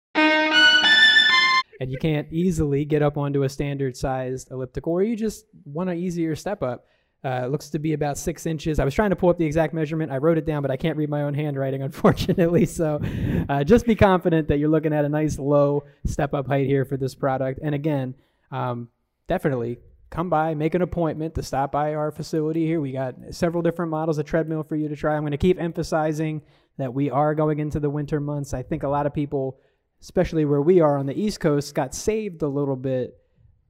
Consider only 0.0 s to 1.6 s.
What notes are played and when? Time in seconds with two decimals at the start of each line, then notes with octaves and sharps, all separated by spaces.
0.15 D#4
0.53 F#6
0.84 A6
1.31 C6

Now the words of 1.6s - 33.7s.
and you can't easily get up onto a standard sized elliptical, or you just want an easier step up, Uh, looks to be about six inches. I was trying to pull up the exact measurement. I wrote it down, but I can't read my own handwriting, unfortunately. So uh, just be confident that you're looking at a nice low step up height here for this product. And again, um, definitely come by, make an appointment to stop by our facility here. We got several different models of treadmill for you to try. I'm going to keep emphasizing that we are going into the winter months. I think a lot of people, especially where we are on the East Coast, got saved a little bit